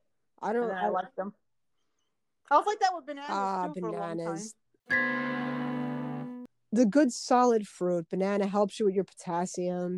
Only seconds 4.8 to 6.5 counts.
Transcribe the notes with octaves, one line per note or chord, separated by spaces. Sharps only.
D2 B3 C5 G#6 A6 B6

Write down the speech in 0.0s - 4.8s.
I don't. then I, I liked them. I was like that with bananas ah, too for a long time. bananas.